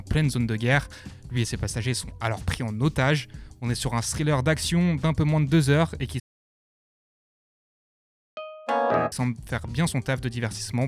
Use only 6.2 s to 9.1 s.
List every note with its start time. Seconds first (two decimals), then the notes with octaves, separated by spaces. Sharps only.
8.37 D#5
8.69 B2 A#3 B3 C#4 C#5
8.90 A#1 E2 D#5 E5 G#5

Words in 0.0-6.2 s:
pleine zone de guerre. Lui et ses passagers sont alors pris en otage. On est sur un thriller d'action d'un peu moins de deux heures et qui